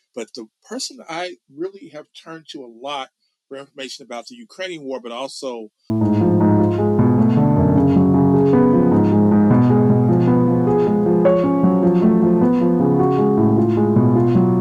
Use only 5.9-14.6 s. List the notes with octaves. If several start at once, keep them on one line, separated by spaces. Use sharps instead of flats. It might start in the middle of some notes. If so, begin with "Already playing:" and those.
Already playing: A2
G#2
F3
G#2
F4
G#3
B2
A3
D3
F#2
C#3
F#3
C#3
G#4
B3
F3
G#2
G#3
G#2
B2
G#3
B2
F3
B3
F3
G#4
G#3
F3
C#5
C#4
F#3
F3
A3
F3
B3
F3
C#3
F#4
G#3
A2
F4
G#3
B2
F4
F#3